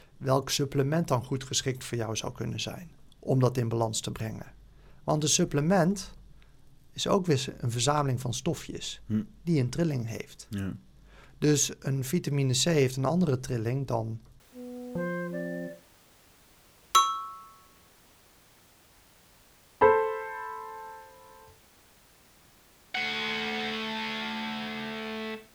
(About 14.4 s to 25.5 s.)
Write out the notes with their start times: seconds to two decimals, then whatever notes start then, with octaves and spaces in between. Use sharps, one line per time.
14.55 B3
14.95 F3 C5
15.32 C4 D5
16.95 C#6 E6
19.81 A4 C5 A5 B5
22.95 A3 F#5